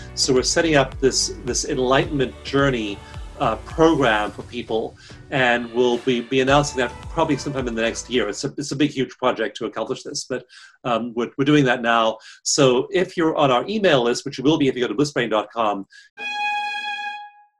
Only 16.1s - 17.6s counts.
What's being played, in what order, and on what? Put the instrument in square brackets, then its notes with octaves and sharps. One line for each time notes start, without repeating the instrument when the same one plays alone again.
[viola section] G#5